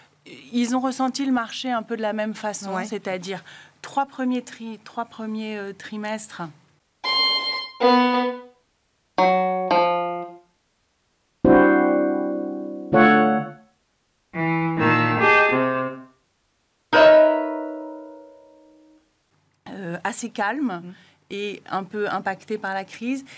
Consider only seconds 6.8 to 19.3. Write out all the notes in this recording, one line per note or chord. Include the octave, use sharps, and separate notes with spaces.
C6
B3
F#3
F3
G3 C4 D4 E4 F#4 C5
D3 A3 F4 A4 C#5 F#5
E3
A#2 D#3 A5 E6
G4 G#4 D#5 A5
C3
D#4 A#4 B4 C#5 D#5 E5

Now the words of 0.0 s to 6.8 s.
Ils ont ressenti le marché un peu de la même façon, c'est-à-dire trois premiers, trois premiers euh, trimestres